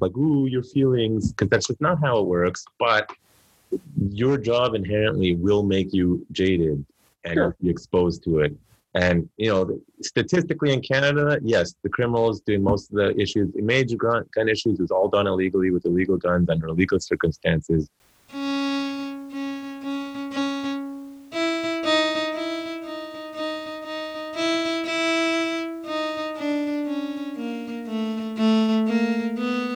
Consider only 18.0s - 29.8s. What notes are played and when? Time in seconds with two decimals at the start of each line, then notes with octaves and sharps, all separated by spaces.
18.32 C#4
19.32 C#4
19.83 C#4
20.33 C#4
21.33 E4
21.84 D#4
22.34 E4
22.84 D#4
23.35 D#4
23.84 D#4
24.35 E4
24.85 E4
25.86 D#4
26.36 D4
26.86 C#4
27.37 A#3
27.87 A3
28.37 A3
28.87 A#3
29.38 B3